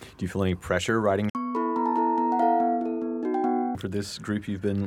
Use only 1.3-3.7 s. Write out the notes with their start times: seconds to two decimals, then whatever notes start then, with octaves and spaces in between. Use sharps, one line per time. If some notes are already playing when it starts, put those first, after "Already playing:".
1.35 B3 C#6
1.55 E4 A4 B5
1.76 B3 A#5
1.86 A5
1.96 E4 A4 A#5
2.18 B3 A#5
2.32 F#5
2.39 E4 A4 F5
2.60 B3
2.81 E4 A4
3.02 B3
3.23 D#4 F#4
3.34 G5
3.44 B3 F#5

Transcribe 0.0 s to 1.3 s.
you feel any pressure writing